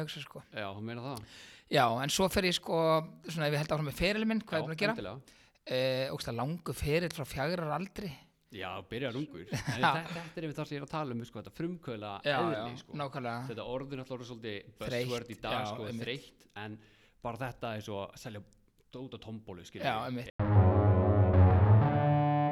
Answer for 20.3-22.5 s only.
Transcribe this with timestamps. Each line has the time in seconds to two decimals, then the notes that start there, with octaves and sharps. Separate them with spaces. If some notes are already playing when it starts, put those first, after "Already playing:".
20.39 G#2
20.55 F#2
20.71 G#2
20.87 F#2
21.02 G#2
21.18 F#2
21.33 F#2
21.50 G#2
21.66 A2
21.81 D3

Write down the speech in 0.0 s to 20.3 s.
að hugsa, sko. já, þú meina það Já, en svo fer ég sko, svona ef ég held áfram með ferilin minn, hvað Já, er búin að gera? uh, ógstlega langu feril frá fjagrar aldri Já, byrjar ungur þetta, þetta er yfir það sem ég er að tala um sko, þetta frumkvöla eðli sko. nákvæmlega Þetta orðin alltaf orðið svolítið buzzword í dag sko, þreytt en bara þetta er svo að selja dót og tombólu einmitt.